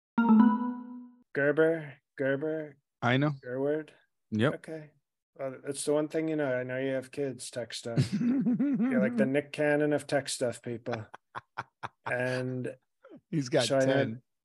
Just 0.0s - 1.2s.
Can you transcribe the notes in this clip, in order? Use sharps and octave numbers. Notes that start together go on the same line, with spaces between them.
A#3
A3
B3